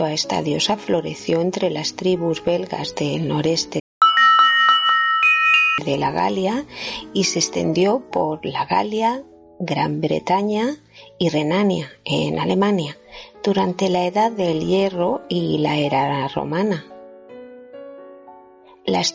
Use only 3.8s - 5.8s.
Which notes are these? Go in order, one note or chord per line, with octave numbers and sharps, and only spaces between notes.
E6
A#6
E6
E6
E6
D#7
F7